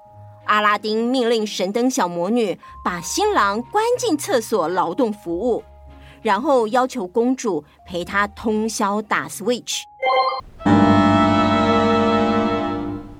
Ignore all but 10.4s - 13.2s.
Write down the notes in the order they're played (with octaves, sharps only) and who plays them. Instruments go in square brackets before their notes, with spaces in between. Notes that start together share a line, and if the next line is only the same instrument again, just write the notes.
[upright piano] G#1 G2 F3 [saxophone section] A#2 [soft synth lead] A3 [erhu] E5